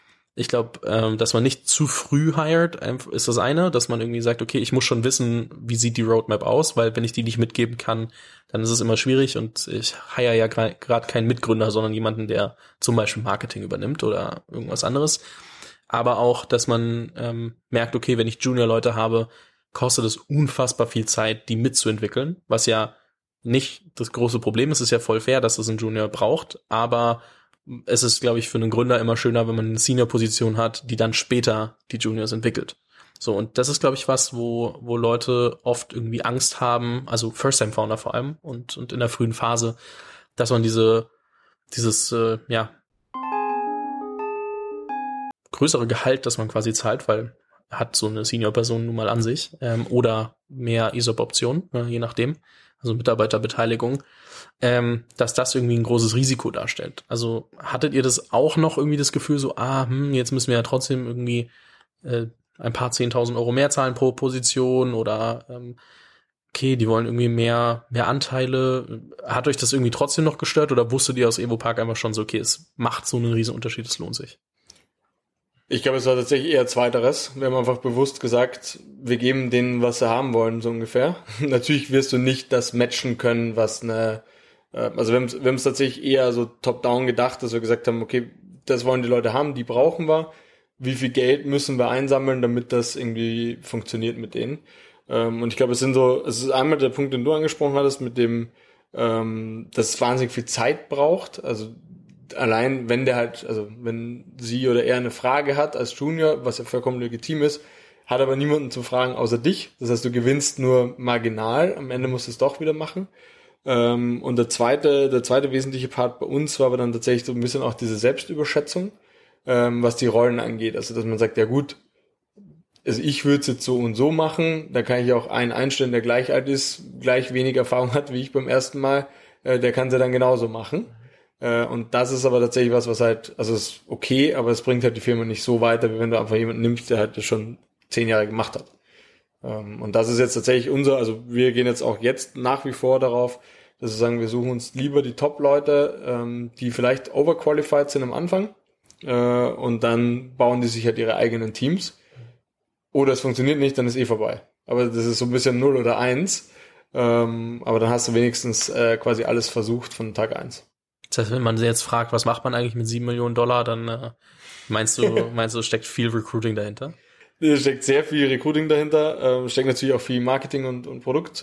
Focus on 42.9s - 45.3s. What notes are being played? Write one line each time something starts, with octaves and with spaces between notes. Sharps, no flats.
C4 C6
A5
G#4 G#5
B3 G#5
D4
C4
G#4
G#4 A5
G#4
A4
D4
C4 G#5
C4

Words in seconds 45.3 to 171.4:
größere Gehalt, das man quasi zahlt, weil hat so eine Senior-Person nun mal an sich, ähm, oder mehr ESOP-Optionen, ne, je nachdem, also Mitarbeiterbeteiligung, ähm, dass das irgendwie ein großes Risiko darstellt. Also hattet ihr das auch noch irgendwie das Gefühl so, ah, hm, jetzt müssen wir ja trotzdem irgendwie äh, ein paar zehntausend Euro mehr zahlen pro Position oder ähm, okay, die wollen irgendwie mehr, mehr Anteile. Hat euch das irgendwie trotzdem noch gestört oder wusstet ihr aus Evo Park einfach schon so, okay, es macht so einen riesen Unterschied, es lohnt sich? Ich glaube, es war tatsächlich eher zweiteres. Wir haben einfach bewusst gesagt, wir geben denen, was sie haben wollen, so ungefähr. Natürlich wirst du nicht das matchen können, was eine, äh, also wir haben, wir haben es tatsächlich eher so top-down gedacht, dass wir gesagt haben, okay, das wollen die Leute haben, die brauchen wir. Wie viel Geld müssen wir einsammeln, damit das irgendwie funktioniert mit denen? Ähm, und ich glaube, es sind so, es ist einmal der Punkt, den du angesprochen hattest, mit dem, ähm, dass es wahnsinnig viel Zeit braucht. Also allein wenn der halt, also wenn sie oder er eine Frage hat als Junior, was ja vollkommen legitim ist, hat aber niemanden zu fragen außer dich. Das heißt, du gewinnst nur marginal. Am Ende musst du es doch wieder machen. Ähm, und der zweite, der zweite wesentliche Part bei uns war aber dann tatsächlich so ein bisschen auch diese Selbstüberschätzung, ähm, was die Rollen angeht. Also, dass man sagt, ja gut, also ich würde es jetzt so und so machen, da kann ich auch einen einstellen, der gleich alt ist, gleich wenig Erfahrung hat wie ich beim ersten Mal, äh, der kann sie dann genauso machen. Äh, und das ist aber tatsächlich was, was halt, also ist okay, aber es bringt halt die Firma nicht so weiter, wie wenn du einfach jemanden nimmst, der halt das schon zehn Jahre gemacht hat. Ähm, und das ist jetzt tatsächlich unser, also wir gehen jetzt auch jetzt nach wie vor darauf, dass wir sagen, wir suchen uns lieber die Top-Leute, ähm, die vielleicht overqualified sind am Anfang, äh, und dann bauen die sich halt ihre eigenen Teams. Oder es funktioniert nicht, dann ist eh vorbei. Aber das ist so ein bisschen null oder eins. Ähm, aber dann hast du wenigstens äh, quasi alles versucht von Tag eins. Das heißt, wenn man jetzt fragt, was macht man eigentlich mit sieben Millionen Dollar, dann äh, meinst du, meinst du, steckt viel Recruiting dahinter? Da steckt sehr viel Recruiting dahinter, äh, steckt natürlich auch viel Marketing und, und Produkt